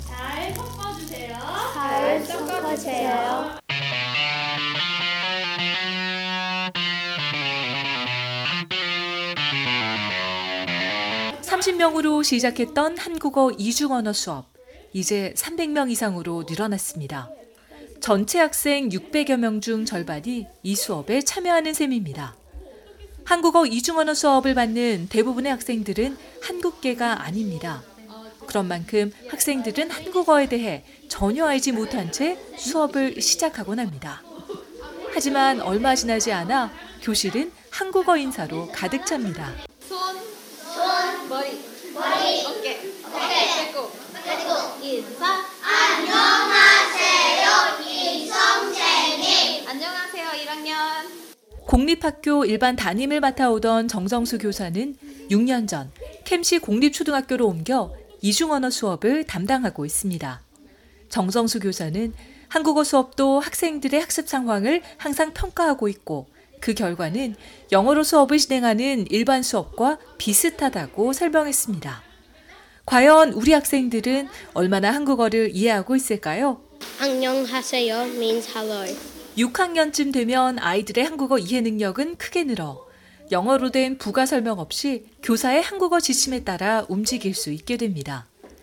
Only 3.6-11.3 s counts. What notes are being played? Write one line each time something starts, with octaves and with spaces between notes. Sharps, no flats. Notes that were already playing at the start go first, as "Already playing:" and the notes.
C#3
C#3
B2
D3
D3
D3
F3
F3
F#3
F3
F3
F#3
F3
D3
D3
C#3
B2
C#3
C#3
B2
B2
D3
F3
F#3
F3
D3
C#3
B2
A2
G#2
F#2
F2
F#2
G#2
A2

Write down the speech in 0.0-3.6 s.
잘 섞어주세요. 잘 섞어주세요.